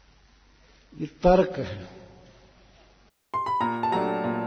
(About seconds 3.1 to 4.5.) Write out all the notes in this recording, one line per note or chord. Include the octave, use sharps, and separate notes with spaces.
C6
B5
A#2 A#5
A5
F#3 A3 D4 A#5
A#2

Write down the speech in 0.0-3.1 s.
ये तर्क है।